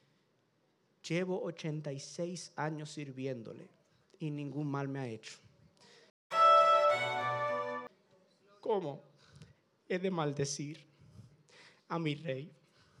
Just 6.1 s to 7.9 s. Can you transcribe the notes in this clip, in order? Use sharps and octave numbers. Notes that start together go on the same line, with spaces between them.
F#3 D4 A4 E5
F#3 D4 A4
B2 A3 D4 F#5
B2 A3 D4 D5
E3 B3 D4 B4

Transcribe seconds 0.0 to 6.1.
Llevo 86 años sirviéndole y ningún mal me ha hecho.